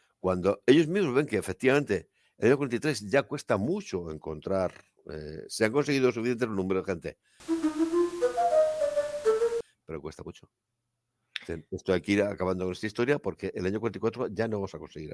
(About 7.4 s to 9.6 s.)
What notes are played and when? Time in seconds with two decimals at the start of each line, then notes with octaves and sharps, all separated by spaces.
7.48 E4
7.63 D#4
7.78 E4
7.92 F4
8.22 B4
8.37 F5
8.51 D#5
8.80 D5
8.95 D5
9.25 A4
9.40 A#4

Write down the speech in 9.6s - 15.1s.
pero cuesta mucho. Estoy aquí acabando con esta historia porque el año 44 ya no vamos a conseguir